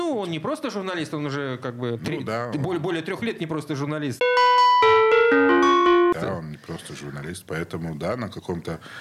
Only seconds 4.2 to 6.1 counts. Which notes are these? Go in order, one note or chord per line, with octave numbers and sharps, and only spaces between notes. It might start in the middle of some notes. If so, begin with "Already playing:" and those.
B4
B5
B5
A4
A#4
C#4
F4
C#6
F4